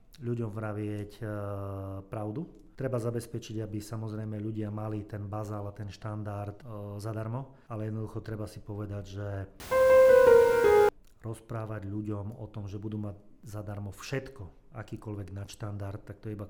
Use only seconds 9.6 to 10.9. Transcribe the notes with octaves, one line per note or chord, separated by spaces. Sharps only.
C5
C5
B4
A#4
G#4